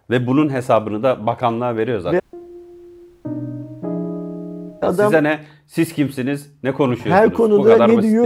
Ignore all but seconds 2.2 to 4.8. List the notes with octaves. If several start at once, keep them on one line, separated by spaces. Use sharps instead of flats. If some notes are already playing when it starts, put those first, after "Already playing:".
F4
B2 D4 D#4
F3 D4 E4 G#4 D#5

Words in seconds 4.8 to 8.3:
Ve adam- Size ne? Siz kimsiniz? Ne konuşuyorsunuz? Her konuda ne diyor?